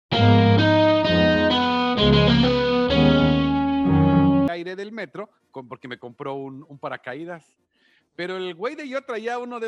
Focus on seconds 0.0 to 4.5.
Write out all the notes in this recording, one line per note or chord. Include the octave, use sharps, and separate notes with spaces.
G#2 F3 G#3 A#3 B3
D#4
F2 F3 G#3 B3 D#4
B3
C#2 C#3 F3 G#3 B3
G#3
A#3
B3
D#2 D#3 G#3 B3 C#4
F2 D#3 F#3